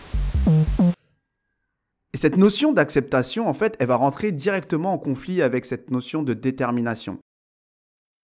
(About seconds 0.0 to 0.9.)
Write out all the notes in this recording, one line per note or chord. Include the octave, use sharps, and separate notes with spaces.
F#1
C2
D#3
F#1
F3